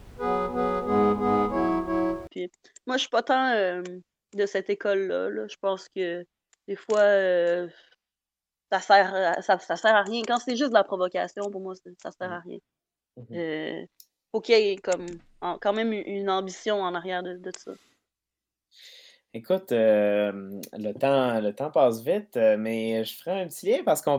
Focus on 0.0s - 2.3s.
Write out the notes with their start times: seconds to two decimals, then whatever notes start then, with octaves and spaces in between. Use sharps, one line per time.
0.19 F#3 B3 G#4 B4
0.52 F#3 B3 G#4 B4
0.85 G#2 G#3 B3 G#4
1.19 G#2 G#3 B3 G#4
1.52 F#3 E4 C#5
1.85 F#3 E4 C#5